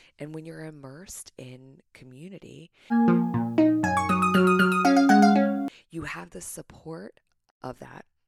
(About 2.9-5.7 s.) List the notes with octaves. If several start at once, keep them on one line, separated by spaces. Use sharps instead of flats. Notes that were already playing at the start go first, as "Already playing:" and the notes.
Already playing: A#3 G#5
F3
A#2
D#4
F#2 G#5
C#6
F#3 D#6
D#6
F#3 F6
D#6
F#3 F6
D#6
C#4 F5
F5
G#3 F#5
F5
C#4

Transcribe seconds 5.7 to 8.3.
you have the support of that